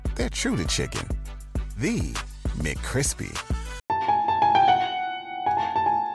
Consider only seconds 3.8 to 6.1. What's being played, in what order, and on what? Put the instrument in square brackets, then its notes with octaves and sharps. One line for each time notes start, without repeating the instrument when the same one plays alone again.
[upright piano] A5
G#5
A5
G#5
G5
F#5
G#5
A5
A5
G#5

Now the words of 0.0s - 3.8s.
they're true to chicken. The McCrispy.